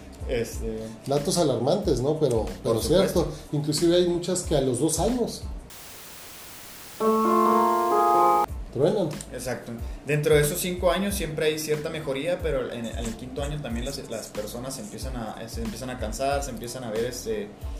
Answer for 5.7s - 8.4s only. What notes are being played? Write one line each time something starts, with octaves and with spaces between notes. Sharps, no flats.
A3
F4
A#3
G#4
F3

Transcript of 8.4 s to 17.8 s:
truenan. Exacto. Dentro de esos cinco años siempre hay cierta mejoría, pero en, el quinto año también las, las personas se empiezan, a, se empiezan a cansar, se empiezan a ver este,